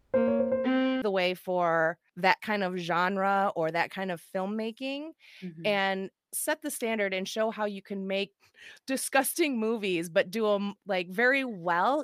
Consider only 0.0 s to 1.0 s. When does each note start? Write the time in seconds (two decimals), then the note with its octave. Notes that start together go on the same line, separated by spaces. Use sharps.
0.14 A#3 C5
0.27 C#5
0.39 C5
0.52 C5
0.64 C4